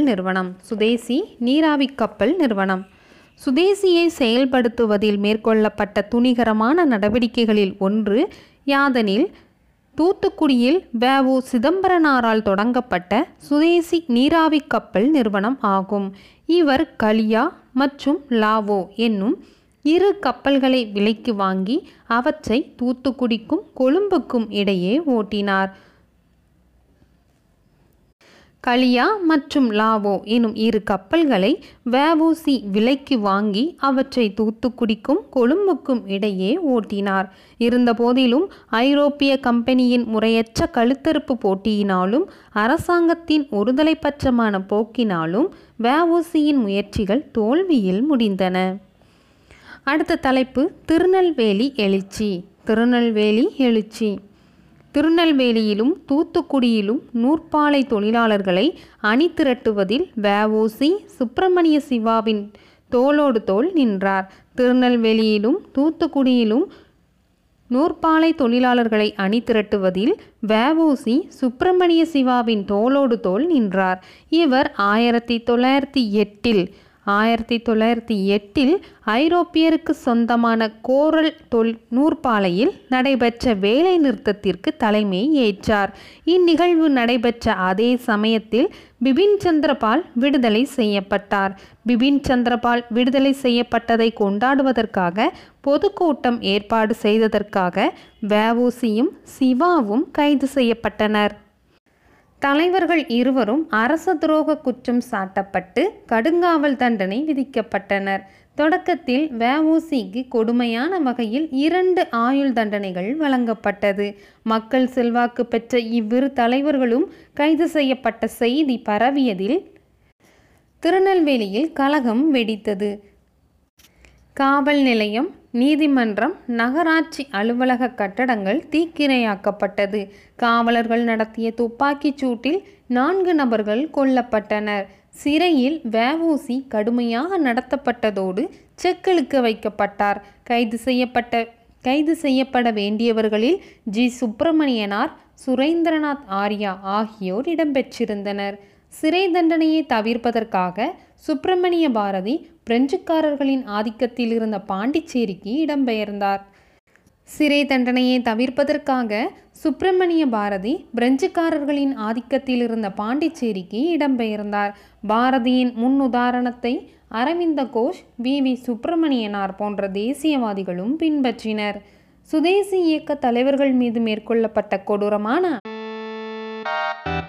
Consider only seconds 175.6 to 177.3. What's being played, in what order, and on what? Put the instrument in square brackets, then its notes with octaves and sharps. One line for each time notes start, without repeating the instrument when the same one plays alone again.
[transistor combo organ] A3
D#5 F5 G5 A#5 C#6
E2 D4 G4 F#5 E6